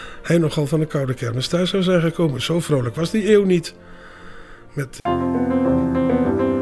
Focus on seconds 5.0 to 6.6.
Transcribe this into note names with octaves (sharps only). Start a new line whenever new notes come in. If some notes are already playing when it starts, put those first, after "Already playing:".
F2 C3 F3 F4
C4
B3
C4
E2 C3 F3 C4
C4
B3
G2 E3 G3
C4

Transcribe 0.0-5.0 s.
hij nogal van de koude kermis thuis zou zijn gekomen. Zo vrolijk was die eeuw niet. Met...